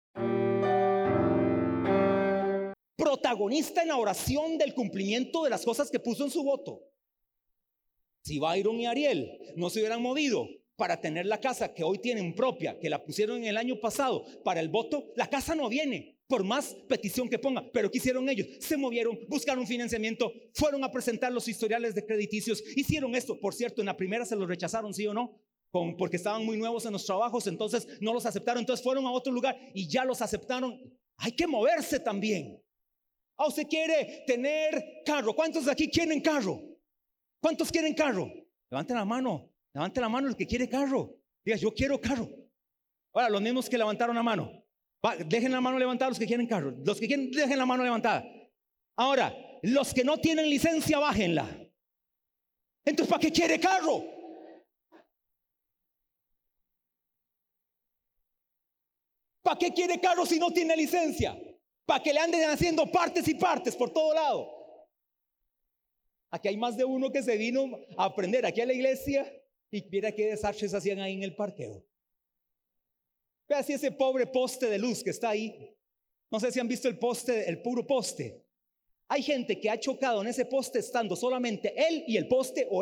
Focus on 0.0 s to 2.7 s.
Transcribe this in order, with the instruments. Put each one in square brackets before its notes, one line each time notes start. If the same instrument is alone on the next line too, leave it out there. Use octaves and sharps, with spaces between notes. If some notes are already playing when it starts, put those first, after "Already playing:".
[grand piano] A#2 [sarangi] G3
[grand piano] D5 F#5
F2 A2 C3
[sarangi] G3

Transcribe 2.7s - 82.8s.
protagonista en la oración del cumplimiento de las cosas que puso en su voto. Si Byron y Ariel no se hubieran movido para tener la casa que hoy tienen propia, que la pusieron en el año pasado para el voto, la casa no viene, por más petición que ponga. Pero ¿qué hicieron ellos? Se movieron, buscaron financiamiento, fueron a presentar los historiales de crediticios, hicieron esto. Por cierto, en la primera se los rechazaron, sí o no, porque estaban muy nuevos en los trabajos, entonces no los aceptaron, entonces fueron a otro lugar y ya los aceptaron. Hay que moverse también. Ah, usted quiere tener carro. ¿Cuántos de aquí quieren carro? ¿Cuántos quieren carro? Levanten la mano. Levante la mano el que quiere carro. Diga, yo quiero carro. Ahora, los mismos que levantaron la mano. dejen la mano levantada los que quieren carro. Los que quieren, dejen la mano levantada. Ahora, los que no tienen licencia, bájenla. Entonces, ¿para qué quiere carro? ¿Para qué quiere carro si no tiene licencia? Que le anden haciendo partes y partes por todo lado. Aquí hay más de uno que se vino a aprender aquí a la iglesia y mira qué desastres hacían ahí en el parqueo. Vea si ese pobre poste de luz que está ahí. No sé si han visto el poste, el puro poste. Hay gente que ha chocado en ese poste estando solamente él y el poste o